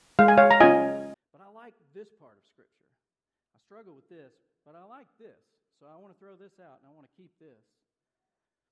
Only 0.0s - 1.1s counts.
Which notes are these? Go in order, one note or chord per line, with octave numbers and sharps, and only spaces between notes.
G#3 F5
G#5
C#5 F5
A#5
C#4 F4 D#5 G#5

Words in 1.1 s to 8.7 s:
but I like this part of Scripture. I struggle with this, but I like this. So I want to throw this out and I want to keep this.